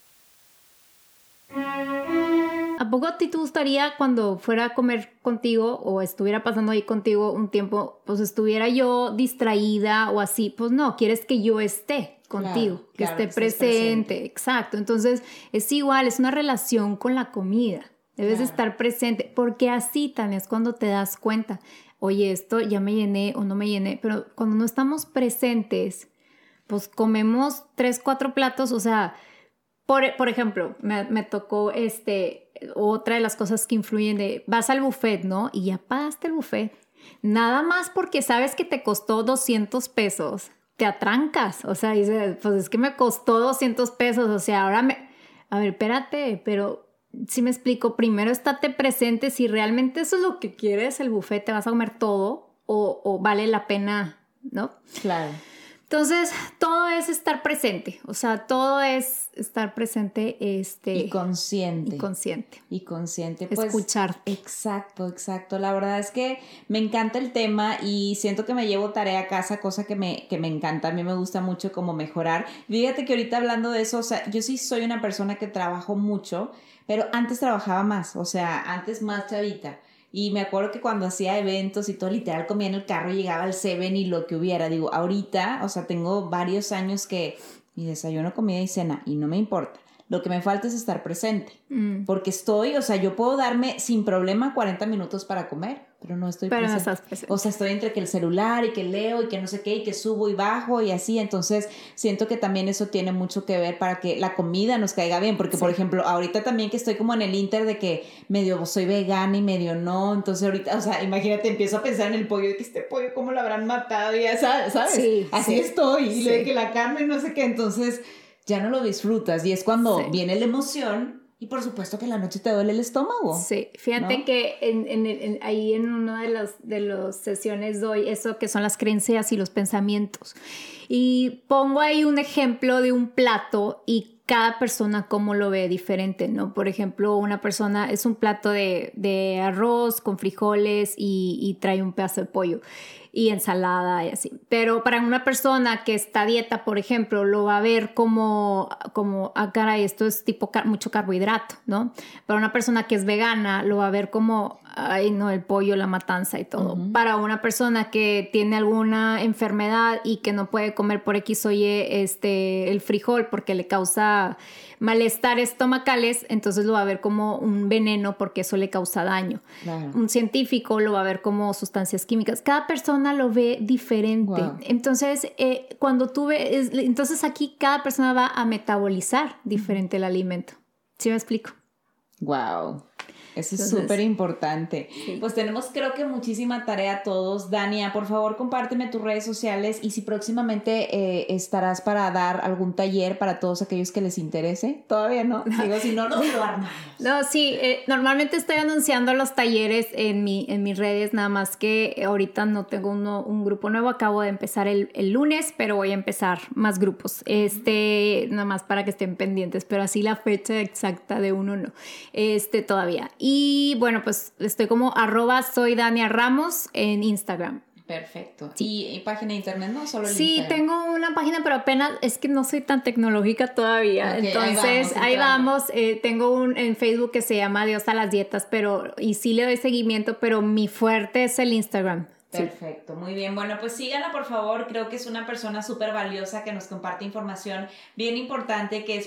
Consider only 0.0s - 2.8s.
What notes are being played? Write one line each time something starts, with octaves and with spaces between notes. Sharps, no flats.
C#4
E4